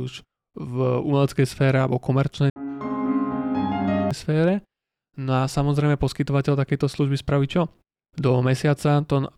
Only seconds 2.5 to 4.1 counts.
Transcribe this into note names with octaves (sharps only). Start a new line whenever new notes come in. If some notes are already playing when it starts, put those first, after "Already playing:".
C#3
G#3 C4 C6
C#3
G#3 C4
G2 G#5
F5
G3 C#4
D#5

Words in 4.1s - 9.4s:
sfére. No a samozrejme poskytovateľ takejto služby spraví čo? do mesiaca to